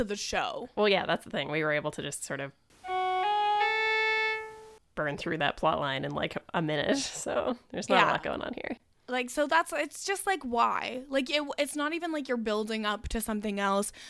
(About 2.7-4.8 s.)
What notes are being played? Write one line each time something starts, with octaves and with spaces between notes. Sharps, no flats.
F#4
G#4
A4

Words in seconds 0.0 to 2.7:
the show. well, yeah, that's the thing. We were able to just sort of